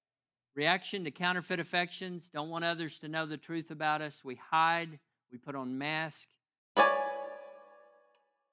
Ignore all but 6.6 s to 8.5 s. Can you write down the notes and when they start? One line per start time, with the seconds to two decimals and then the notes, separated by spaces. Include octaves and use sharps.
6.77 B4 C#5 D5 G#5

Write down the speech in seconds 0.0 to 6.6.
Reaction to counterfeit affections. Don't want others to know the truth about us. We hide. We put on masks.